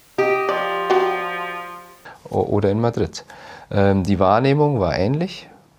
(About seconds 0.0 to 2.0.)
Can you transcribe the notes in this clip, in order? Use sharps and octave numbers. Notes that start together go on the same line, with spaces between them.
G4 D#5
F3 D5
F#3 G3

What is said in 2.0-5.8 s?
oder in Madrid. Ähm, die Wahrnehmung war ähnlich